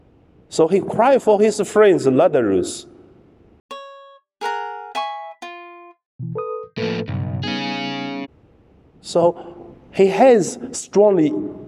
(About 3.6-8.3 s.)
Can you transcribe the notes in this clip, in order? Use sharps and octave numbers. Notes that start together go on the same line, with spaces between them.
C#5
G#4 A#4 F#5 A#5
E5 G#5 B5 C#6
F4
B2 E3
A4 B4 D#6
A2 F3 A#3 A4 B4
B1 G2 C#3
G3 B3 C#4 D#4 G#4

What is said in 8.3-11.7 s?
So he has strongly